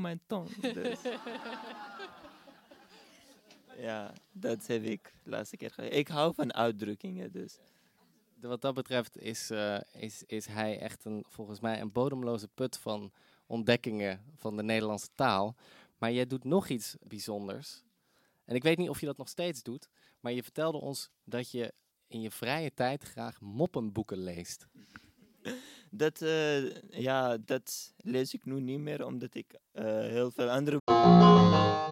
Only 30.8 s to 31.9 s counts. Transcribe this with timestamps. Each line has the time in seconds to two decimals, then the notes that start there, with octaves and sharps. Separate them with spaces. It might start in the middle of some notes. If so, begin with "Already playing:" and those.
30.88 A#2
31.04 A#1
31.21 G#3
31.36 G#2
31.52 D#3